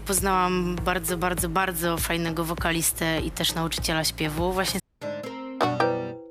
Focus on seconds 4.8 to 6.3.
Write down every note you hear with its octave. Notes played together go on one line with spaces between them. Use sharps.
G#2 D3 D4
C4 A#4
F#2 B2 F#3 G3 D4 F#4
E4 G4 B4 C5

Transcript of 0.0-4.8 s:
poznałam bardzo, bardzo, bardzo fajnego wokalistę i też nauczyciela śpiewu, właśnie